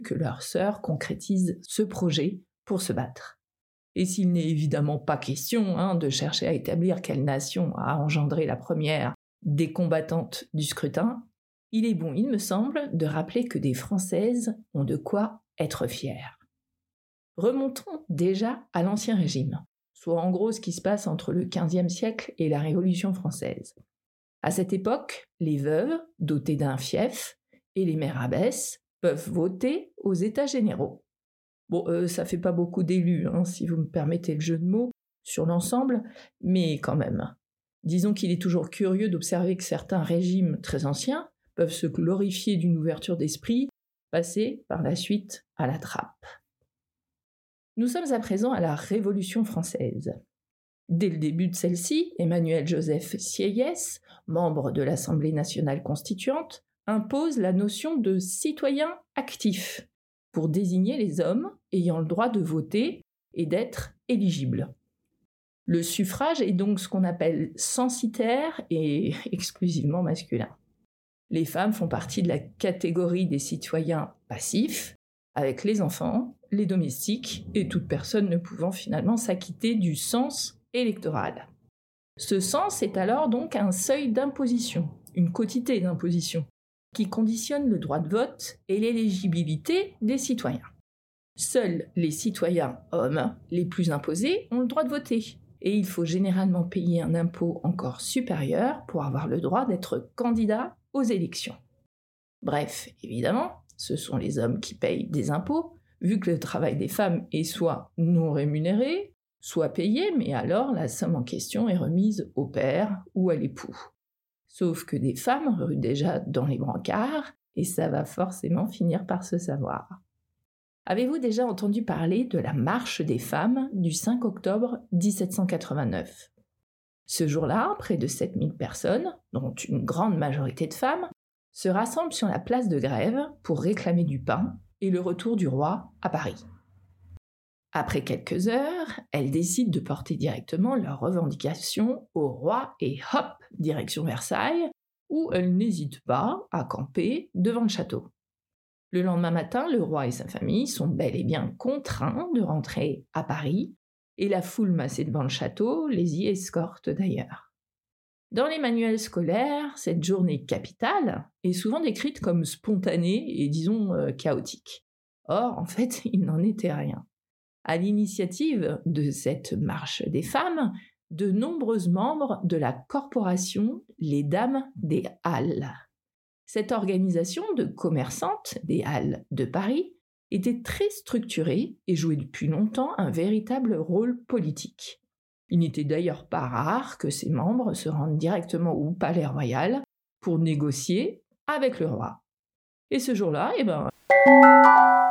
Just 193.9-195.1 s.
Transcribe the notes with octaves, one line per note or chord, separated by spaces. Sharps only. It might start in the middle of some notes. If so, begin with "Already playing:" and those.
C#5 G5 B6 C7
C4 C#5 G#5 A5 B6
A5 E6 F#6
G5 B5 D6 F#6
F#5 G5